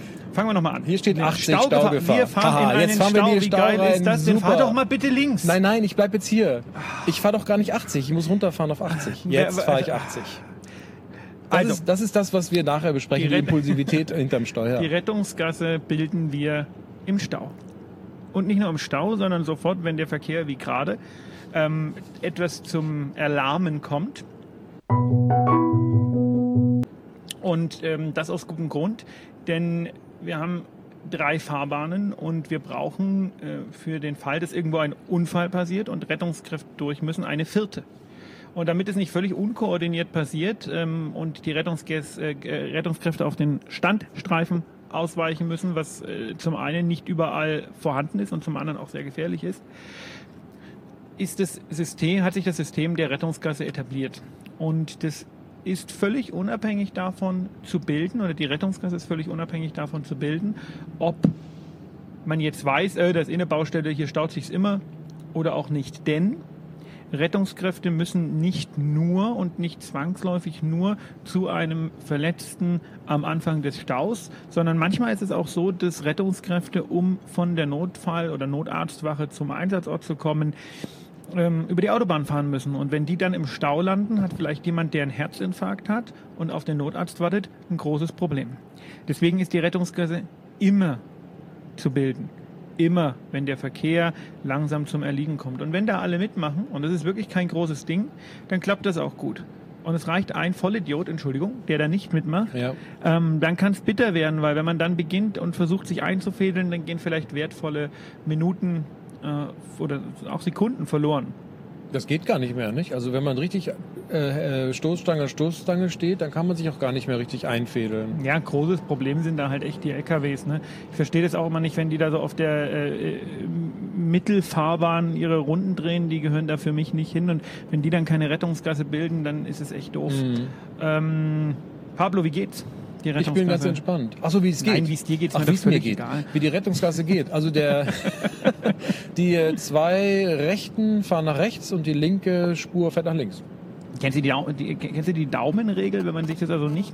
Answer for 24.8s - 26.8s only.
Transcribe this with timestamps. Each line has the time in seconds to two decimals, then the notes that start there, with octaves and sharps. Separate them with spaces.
24.90 B2 B5
25.10 B2
25.30 B3 F#5
25.47 C#6
25.51 E4 B5
25.72 B2
25.93 B2
26.13 B3
26.34 B3
26.55 B2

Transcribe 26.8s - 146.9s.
Und ähm, das aus gutem Grund, denn wir haben drei Fahrbahnen und wir brauchen äh, für den Fall, dass irgendwo ein Unfall passiert und Rettungskräfte durch müssen, eine vierte. Und damit es nicht völlig unkoordiniert passiert ähm, und die Rettungsgäs, äh, äh, Rettungskräfte auf den Standstreifen ausweichen müssen, was äh, zum einen nicht überall vorhanden ist und zum anderen auch sehr gefährlich ist, ist das System, hat sich das System der Rettungsgasse etabliert. Und das ist völlig unabhängig davon zu bilden, oder die Rettungsgasse ist völlig unabhängig davon zu bilden, ob man jetzt weiß, äh, das ist eine Baustelle, hier staut sich's immer oder auch nicht. Denn Rettungskräfte müssen nicht nur und nicht zwangsläufig nur zu einem Verletzten am Anfang des Staus, sondern manchmal ist es auch so, dass Rettungskräfte, um von der Notfall- oder Notarztwache zum Einsatzort zu kommen, ähm, über die Autobahn fahren müssen. Und wenn die dann im Stau landen, hat vielleicht jemand, der einen Herzinfarkt hat und auf den Notarzt wartet, ein großes Problem. Deswegen ist die Rettungsgasse immer zu bilden. Immer, wenn der Verkehr langsam zum Erliegen kommt. Und wenn da alle mitmachen, und das ist wirklich kein großes Ding, dann klappt das auch gut. Und es reicht ein Vollidiot, Entschuldigung, der da nicht mitmacht. Ja. Ähm, dann kann es bitter werden, weil wenn man dann beginnt und versucht, sich einzufädeln, dann gehen vielleicht wertvolle Minuten äh, oder auch Sekunden verloren. Das geht gar nicht mehr, nicht? Also wenn man richtig äh, äh, Stoßstange an Stoßstange steht, dann kann man sich auch gar nicht mehr richtig einfädeln. Ja, großes Problem sind da halt echt die LKWs. Ne? Ich verstehe das auch immer nicht, wenn die da so auf der äh, äh, Mittelfahrbahn ihre Runden drehen, die gehören da für mich nicht hin. Und wenn die dann keine Rettungsgasse bilden, dann ist es echt doof. Mhm. Ähm, Pablo, wie geht's? Ich bin ganz entspannt. Ach so, wie es geht. Nein, wie es dir geht, Ach, wie es mir geht. egal. Wie die Rettungsgasse geht. Also der, die äh, zwei rechten fahren nach rechts und die linke Spur fährt nach links. Kennst du die, Dau- die, kennst du die Daumenregel, wenn man sich das also nicht